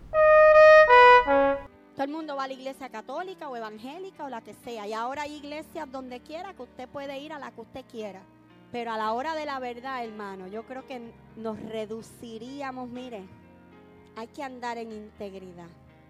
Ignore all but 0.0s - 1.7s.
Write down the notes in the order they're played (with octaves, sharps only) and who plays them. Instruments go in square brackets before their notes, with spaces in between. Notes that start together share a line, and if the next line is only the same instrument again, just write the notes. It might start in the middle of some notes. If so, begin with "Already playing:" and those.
[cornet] D#5
D#5
B4
C#4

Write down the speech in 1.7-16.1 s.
Todo el mundo va a la iglesia católica o evangélica o la que sea. Y ahora hay iglesias donde quiera que usted puede ir a la que usted quiera. Pero a la hora de la verdad, hermano, yo creo que nos reduciríamos, mire, hay que andar en integridad.